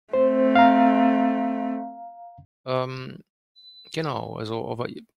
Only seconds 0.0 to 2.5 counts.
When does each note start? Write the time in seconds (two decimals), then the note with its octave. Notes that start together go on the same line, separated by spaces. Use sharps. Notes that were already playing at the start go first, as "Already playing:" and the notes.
0.13 A3 C4 C5
0.55 F5 A#5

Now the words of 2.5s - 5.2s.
Ähm, genau, also aber